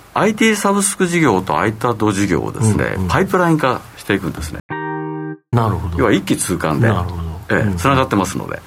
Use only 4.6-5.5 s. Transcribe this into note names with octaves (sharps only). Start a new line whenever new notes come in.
D#3 G4 A#5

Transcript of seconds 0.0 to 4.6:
IT サブスク事業と ITAD 事業をですね、うんうん、パイプライン化していくんですね。